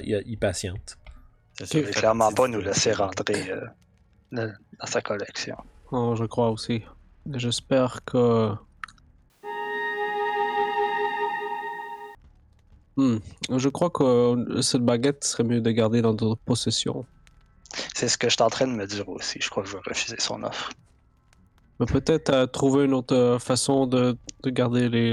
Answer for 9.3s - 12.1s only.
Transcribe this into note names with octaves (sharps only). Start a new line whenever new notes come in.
G#4 A#5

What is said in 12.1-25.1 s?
Hmm. Je crois que cette baguette serait mieux de garder dans notre possession. C'est ce que je suis en train de me dire aussi. Je crois que je vais refuser son offre. Mais peut-être trouver une autre euh, façon de, de garder les.